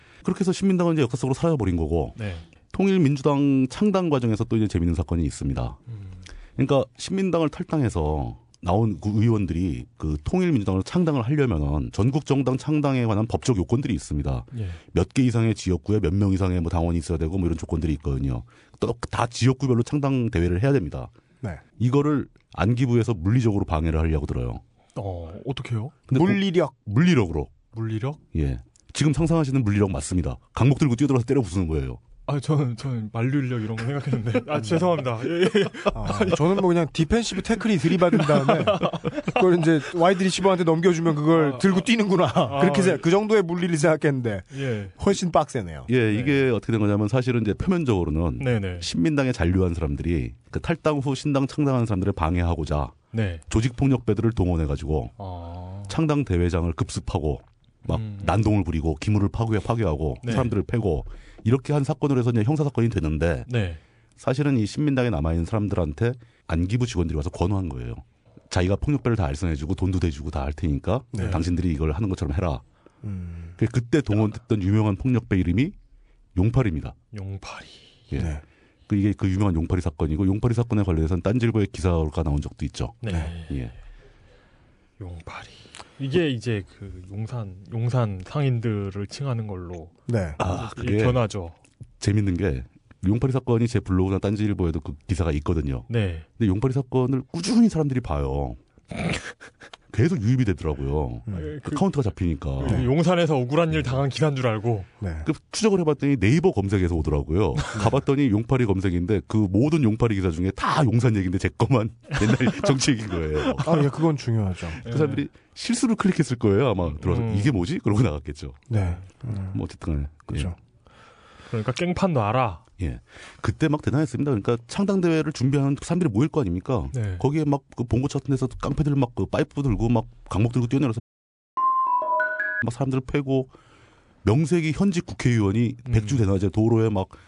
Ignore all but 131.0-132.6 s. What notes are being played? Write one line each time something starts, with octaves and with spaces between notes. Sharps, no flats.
C6
B5
D#5
F#6
G#6